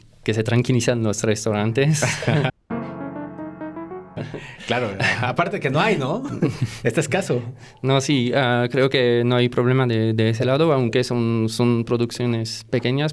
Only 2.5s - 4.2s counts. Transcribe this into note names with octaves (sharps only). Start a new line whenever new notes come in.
F#2 C#3 E3 A3 A#3 C4
C#4
D4
D#4
D#4
E4
F#4